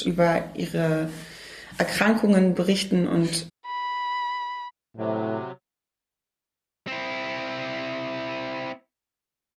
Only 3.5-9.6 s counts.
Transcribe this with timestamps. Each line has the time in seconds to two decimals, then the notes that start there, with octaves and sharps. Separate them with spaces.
3.66 B5
4.97 A2 C3 F#3
6.87 C4 E4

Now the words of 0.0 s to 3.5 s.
über ihre Erkrankungen berichten und